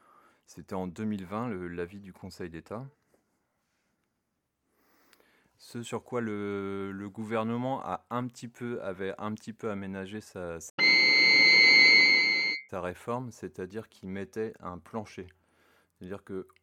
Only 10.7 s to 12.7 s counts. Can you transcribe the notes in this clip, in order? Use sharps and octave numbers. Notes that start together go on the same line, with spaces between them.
C7 C#7